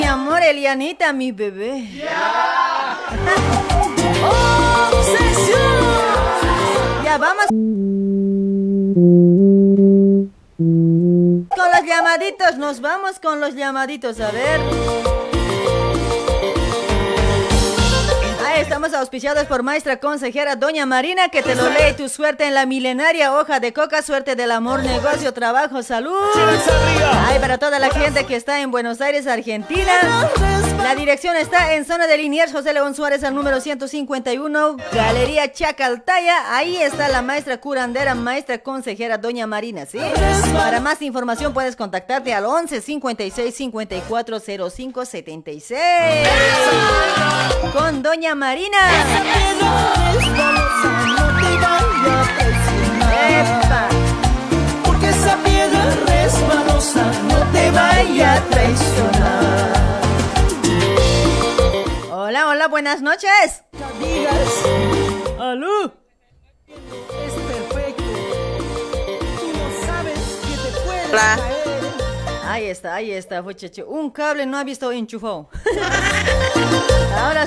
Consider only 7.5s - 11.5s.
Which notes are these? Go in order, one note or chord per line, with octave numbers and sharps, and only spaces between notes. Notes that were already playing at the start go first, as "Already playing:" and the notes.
Already playing: A3
G3
F3
G3
G3
E3
F3